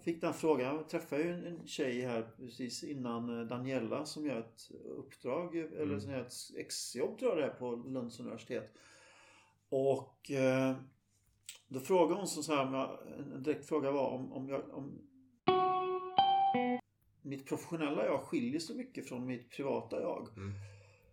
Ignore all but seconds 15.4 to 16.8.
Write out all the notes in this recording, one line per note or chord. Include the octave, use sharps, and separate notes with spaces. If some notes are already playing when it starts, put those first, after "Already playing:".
F#4
G5
B3